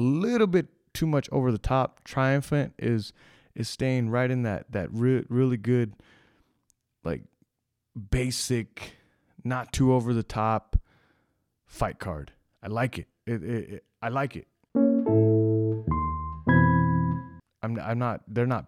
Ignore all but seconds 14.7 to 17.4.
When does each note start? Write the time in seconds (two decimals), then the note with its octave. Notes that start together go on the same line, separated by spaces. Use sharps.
14.75 A#3 C#4
15.06 A2 E4 A4
15.87 D#2 C6
16.47 F2 B2 E3 C4 B5 G#6